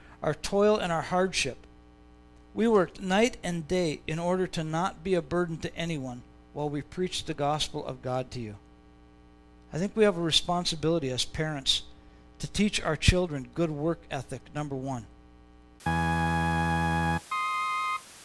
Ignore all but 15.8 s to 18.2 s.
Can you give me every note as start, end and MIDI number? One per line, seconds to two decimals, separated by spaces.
15.86 17.17 40
15.86 17.17 80
17.31 17.96 84
17.31 17.96 87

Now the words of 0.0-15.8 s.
our toil and our hardship we worked night and day in order to not be a burden to anyone while we preached the gospel of God to you. I think we have a responsibility as parents to teach our children good work ethic, number one.